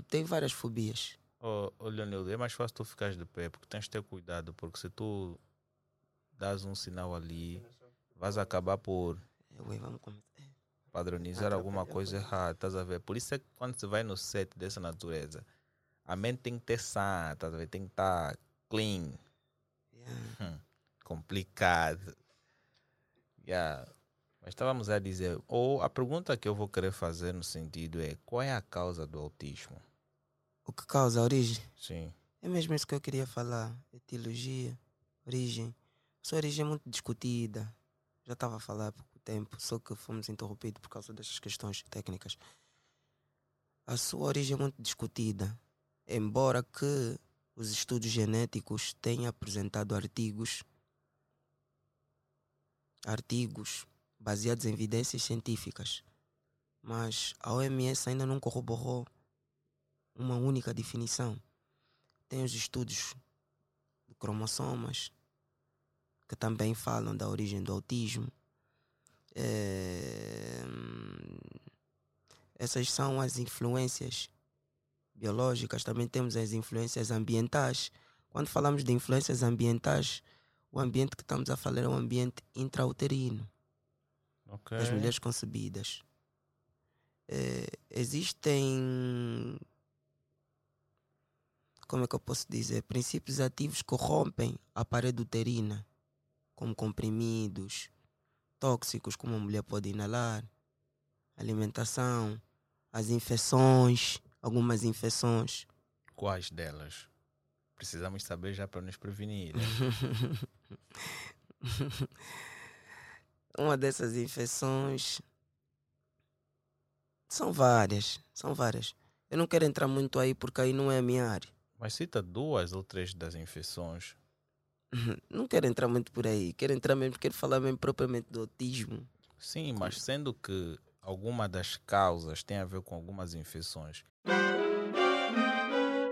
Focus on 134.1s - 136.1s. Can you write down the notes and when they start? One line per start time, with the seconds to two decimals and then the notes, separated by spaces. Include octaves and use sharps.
134.26 F3 G3 C5 F#5 B5
134.57 F#3 G#3 E4
134.95 C#4 F#4 C5 D5 F5 G5
135.30 A3 A#3 C4 C5 D#5 G5
135.69 C#4 B4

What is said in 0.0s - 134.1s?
Tem várias fobias. Oh, Leonildo, é mais fácil tu ficares de pé, porque tens de ter cuidado, porque se tu dás um sinal ali, vais acabar por É, ué, vamos começar. padronizar alguma coisa errada, estás a ver? Por isso é que quando você vai no set dessa natureza, a mente tem que ter sã, estás a ver? Tem que estar clean. Yeah. Hum, complicado. Yeah. Mas estávamos a dizer, ou a pergunta que eu vou querer fazer no sentido é, qual é a causa do autismo? O que causa a origem? Sim. É mesmo isso que eu queria falar. Etiologia, origem. Sua origem é muito discutida. Já estava a falar há pouco tempo, só que fomos interrompidos por causa destas questões técnicas. A sua origem é muito discutida. Embora que os estudos genéticos tenham apresentado artigos artigos baseados em evidências científicas, mas a OMS ainda não corroborou uma única definição. Tem os estudos de cromossomas, que também falam da origem do autismo. É, Essas são as influências biológicas, também temos as influências ambientais. Quando falamos de influências ambientais, o ambiente que estamos a falar é o ambiente intrauterino Ok. das mulheres concebidas. Eh, existem, como é que eu posso dizer, princípios ativos que rompem a parede uterina, como comprimidos, tóxicos, como a mulher pode inalar, alimentação, as infecções, algumas infecções. Quais delas? Precisamos saber já para nos prevenir. né? Uma dessas infecções são várias, são várias. Eu não quero entrar muito aí porque aí não é a minha área. Mas cita duas ou três das infecções. Não quero entrar muito por aí. Quero entrar mesmo, quero falar mesmo propriamente do autismo. Sim, mas sendo que alguma das causas tem a ver com algumas infecções,